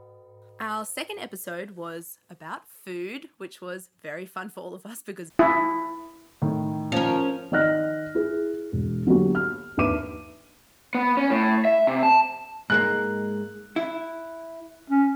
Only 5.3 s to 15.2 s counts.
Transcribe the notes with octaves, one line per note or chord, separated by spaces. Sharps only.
E4
A2 D#3
F3 C#4 A#4
D#3 D5 D#5 F6 F#6 A#6
E4 G#4
E1
D3 F#3 A#3 B3 F#4 G4
F6
D#2 D4 B4 E5 D6 D#7
B3
C#4
A2
E5
C3
A5
G#2 G#3 A#3 F#6
E4
C#4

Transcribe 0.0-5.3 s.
Our second episode was about food, which was very fun for all of us because